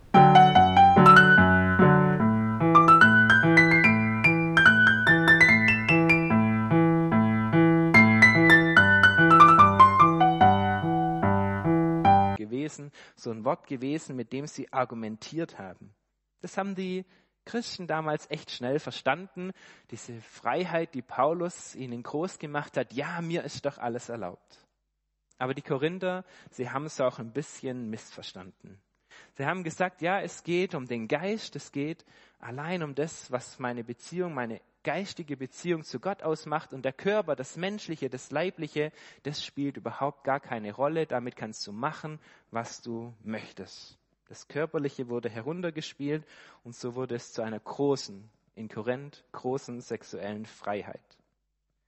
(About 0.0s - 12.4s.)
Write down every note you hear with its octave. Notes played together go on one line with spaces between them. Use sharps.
D3 F#3 G5
F#5
F#2 F#5
G5
D3 F#3
E6
F#6
F#2
D3 F#3
A2
E3
D6
E6
A2 F#6
G6
E3
B6
C7
A2 D7
E3 D7
G6
A2 F#6
G6
E3 A6
A6
B6
A2 C7
E7
E3 E7
D7
A2
E3
A2
E3
A2 C7
B6
E3
A6
G2 F#6
F#6
E3
E6
D6
E6
G2 D6
C6
E3 D6
F#5
G2 F#5
E3
G2
E3
G2 G5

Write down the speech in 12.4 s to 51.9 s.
gewesen, so ein Wort gewesen, mit dem sie argumentiert haben. Das haben die Christen damals echt schnell verstanden, diese Freiheit, die Paulus ihnen groß gemacht hat. Ja, mir ist doch alles erlaubt. Aber die Korinther, sie haben es auch ein bisschen missverstanden. Sie haben gesagt, ja, es geht um den Geist, es geht allein um das, was meine Beziehung, meine geistige Beziehung zu Gott ausmacht und der Körper, das Menschliche, das Leibliche, das spielt überhaupt gar keine Rolle. Damit kannst du machen, was du möchtest. Das Körperliche wurde heruntergespielt und so wurde es zu einer großen, in Korinth, großen sexuellen Freiheit.